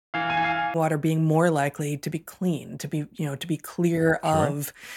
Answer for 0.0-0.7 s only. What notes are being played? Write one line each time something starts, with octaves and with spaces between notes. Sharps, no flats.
E3 F5
G#5
E3
F5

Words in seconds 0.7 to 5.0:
water being more likely to be clean, to be you know to be clear sure. of